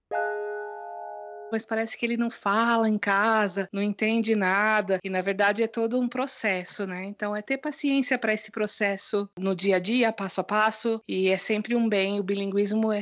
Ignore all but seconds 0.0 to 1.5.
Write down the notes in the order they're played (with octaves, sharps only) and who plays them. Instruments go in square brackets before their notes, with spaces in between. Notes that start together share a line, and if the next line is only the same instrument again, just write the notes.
[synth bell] G#4 D#5 F5 G#5 A5 F#6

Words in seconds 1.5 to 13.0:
mas parece que ele não fala em casa, não entende nada". E na verdade é todo um processo, né? Então é ter paciência para esse processo processo no dia a dia, passo a passo, e é sempre um bem, o bilinguismo é